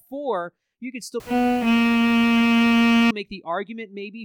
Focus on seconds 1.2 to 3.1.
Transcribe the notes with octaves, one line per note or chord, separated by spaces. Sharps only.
B3
A#3